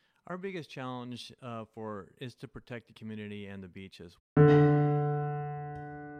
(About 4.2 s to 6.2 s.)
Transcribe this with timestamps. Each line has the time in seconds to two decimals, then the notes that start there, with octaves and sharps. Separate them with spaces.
4.37 D3